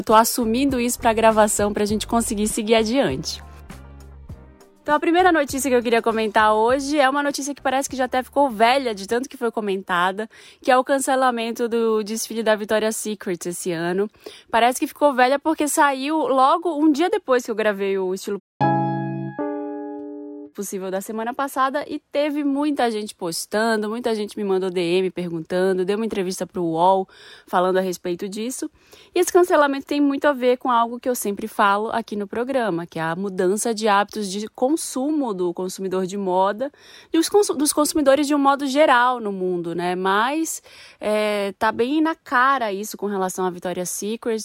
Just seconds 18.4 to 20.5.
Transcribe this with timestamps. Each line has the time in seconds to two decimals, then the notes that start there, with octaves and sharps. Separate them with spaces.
18.61 C#3 G3 E4 G#5
19.39 D4 G#4